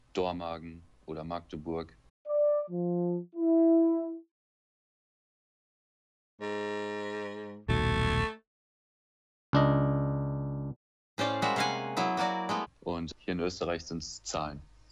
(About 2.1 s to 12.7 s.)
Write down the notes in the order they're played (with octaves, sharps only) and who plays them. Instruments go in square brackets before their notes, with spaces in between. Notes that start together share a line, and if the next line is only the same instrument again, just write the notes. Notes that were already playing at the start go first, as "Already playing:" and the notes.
[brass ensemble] D5
F3
E4
[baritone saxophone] G#2
[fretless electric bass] D#1 B1 F#3 [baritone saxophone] A3
[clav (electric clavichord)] C#2 D4 D#5
[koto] A2 C#4 C5 D5 F5
G3 G#3 A#3 F#4 E5
C3 C#4 F5 F#5 G#5
F#3 B3 E4
A#3 F#4 A#4 D5
G#3 A3 B3